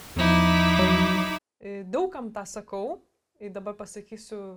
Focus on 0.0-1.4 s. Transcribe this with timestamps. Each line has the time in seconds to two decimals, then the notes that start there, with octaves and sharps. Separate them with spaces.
0.16 E2 F3 D#4 E4 D6
0.79 F#3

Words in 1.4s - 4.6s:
daugam tą sakau, dabar pasakysiu